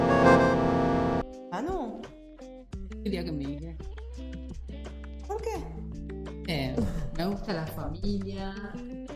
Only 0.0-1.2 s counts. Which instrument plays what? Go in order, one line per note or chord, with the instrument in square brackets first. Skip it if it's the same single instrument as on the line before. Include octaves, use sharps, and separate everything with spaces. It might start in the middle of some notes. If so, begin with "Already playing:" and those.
Already playing: [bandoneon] F2 C3 E3 A#3
C#5
C5
C5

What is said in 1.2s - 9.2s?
Manu, Quería que me diga. ¿por qué? Eh, me gusta la familia.